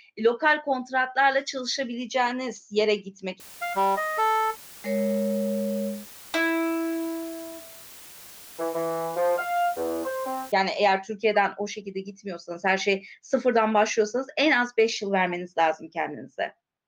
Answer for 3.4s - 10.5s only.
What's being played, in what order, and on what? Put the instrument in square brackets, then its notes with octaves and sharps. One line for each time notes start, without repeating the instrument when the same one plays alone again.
[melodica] F5
G3
D#5
A4
[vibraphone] G#3 A#4 C#5
[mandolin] E4
[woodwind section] E3
E3
F3
F5
E2
C5
C4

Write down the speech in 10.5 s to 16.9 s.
Yani eğer Türkiye'den o şekilde gitmiyorsanız her şey sıfırdan başlıyorsanız en az 5 yıl vermeniz lazım kendinize.